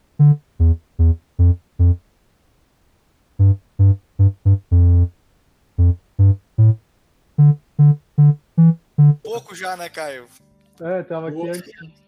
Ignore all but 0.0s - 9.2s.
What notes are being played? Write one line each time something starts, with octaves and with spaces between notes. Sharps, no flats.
D3
E2
E2
F2
F2
G2
G2
G2
G2
F2
F2
G2
A2
D3
D3
D3
E3
D3